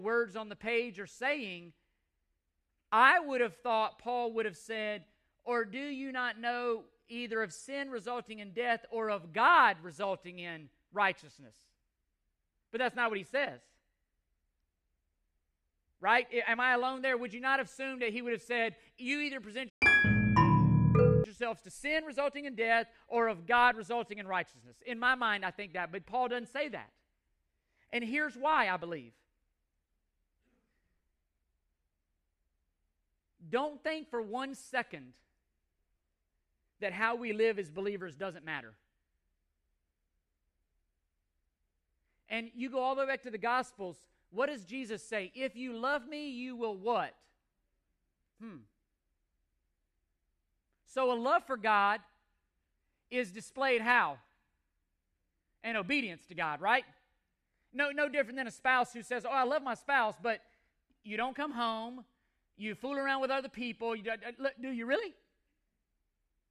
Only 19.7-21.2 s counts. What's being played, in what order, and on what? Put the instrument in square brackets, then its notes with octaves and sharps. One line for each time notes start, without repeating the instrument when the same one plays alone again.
[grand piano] G#6 D7
[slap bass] A#1 G#2 G#3
[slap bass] D#1 D3 F#3 [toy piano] E4 B5 C6
[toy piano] A4 B4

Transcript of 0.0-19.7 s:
words on the page are saying, I would have thought Paul would have said, Or do you not know either of sin resulting in death or of God resulting in righteousness? But that's not what he says. Right? Am I alone there? Would you not have assumed that he would have said, You either present